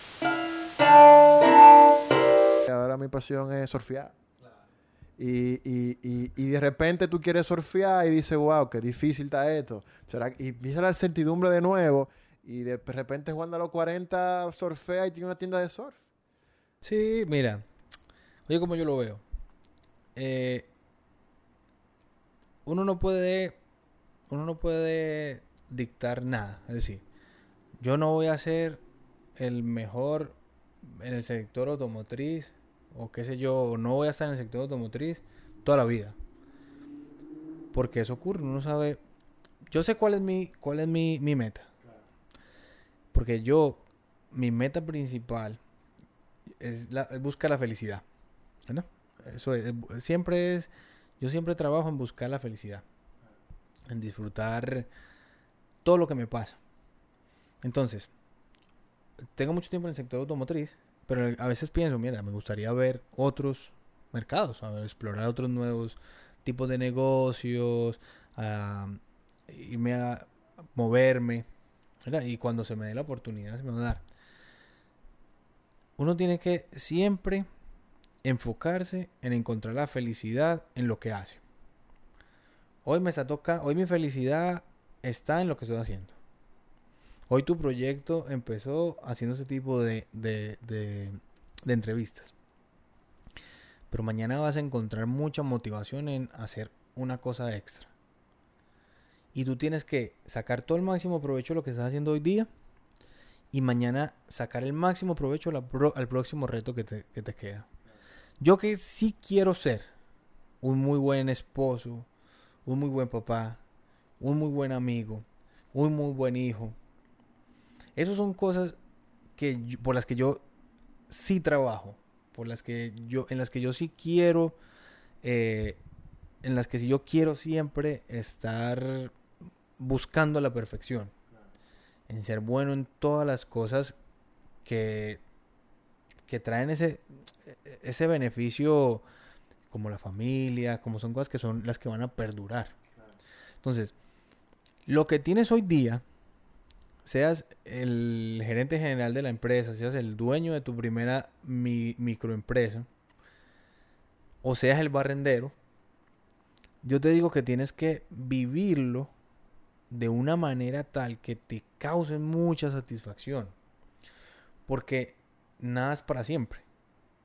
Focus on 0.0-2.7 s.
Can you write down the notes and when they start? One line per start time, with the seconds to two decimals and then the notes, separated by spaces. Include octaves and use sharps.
0.22 E4 F5
0.79 D#3 D4 D#4 D5 G#5
1.41 C4 D4 E4 A#4
2.11 E4 G4 A#4 C5 D5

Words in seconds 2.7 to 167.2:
ahora mi pasión es surfear. Y, y, y, y, de repente tú quieres surfear y dices, wow, qué difícil está esto. ¿Será? Y empieza la certidumbre de nuevo. Y de repente Juan a los 40 surfea y tiene una tienda de surf. Sí, mira. Oye, como yo lo veo. Eh, uno no puede. Uno no puede dictar nada. Es decir, yo no voy a ser el mejor en el sector automotriz o qué sé yo, no voy a estar en el sector automotriz toda la vida. Porque eso ocurre, uno sabe. Yo sé cuál es mi, cuál es mi, mi meta. Porque yo, mi meta principal es, la, buscar la felicidad. Eso siempre es, yo siempre trabajo en buscar la felicidad. En disfrutar todo lo que me pasa. Entonces, tengo mucho tiempo en el sector automotriz, pero a veces pienso, mira, me gustaría ver otros mercados, a explorar otros nuevos tipos de negocios, irme a moverme, y cuando se me dé la oportunidad se me va a dar. Uno tiene que siempre enfocarse en encontrar la felicidad en lo que hace. Hoy me está tocando, hoy mi felicidad está en lo que estoy haciendo. Hoy tu proyecto empezó haciendo ese tipo de, de, de, entrevistas. Pero mañana vas a encontrar mucha motivación en hacer una cosa extra. Y tú tienes que sacar todo el máximo provecho de lo que estás haciendo hoy día. Y mañana sacar el máximo provecho al, próximo reto que te, que te queda. Yo que sí quiero ser un muy buen esposo, un muy buen papá, un muy buen amigo, un muy buen hijo, esas son cosas que por las que yo sí trabajo, por las que yo, en las que yo sí quiero, eh, en las que sí yo quiero siempre estar buscando la perfección, en ser bueno en todas las cosas que, que traen ese, ese beneficio como la familia, como son cosas que son las que van a perdurar. Entonces, lo que tienes hoy día seas el gerente general de la empresa, seas el dueño de tu primera microempresa, o seas el barrendero, yo te digo que tienes que vivirlo de una manera tal que te cause mucha satisfacción. Porque nada es para siempre.